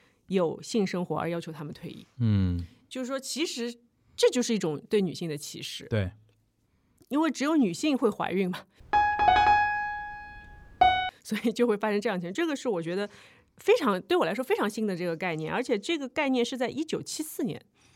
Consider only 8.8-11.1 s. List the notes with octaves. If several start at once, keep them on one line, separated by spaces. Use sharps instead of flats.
G#5
G#5
F#5
G#5
G#5
F#5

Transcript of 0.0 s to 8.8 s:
有性生活而要求他们退役。嗯，就是说，其实这就是一种对女性的歧视。对，因为只有女性会怀孕嘛，